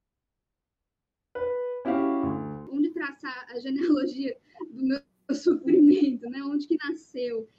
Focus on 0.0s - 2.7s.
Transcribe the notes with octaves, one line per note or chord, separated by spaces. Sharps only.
B4
C#4 E4 F#4 G4 F5
D2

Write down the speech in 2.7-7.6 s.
Onde traçar a genealogia do meu sofrimento, né? Onde que nasceu?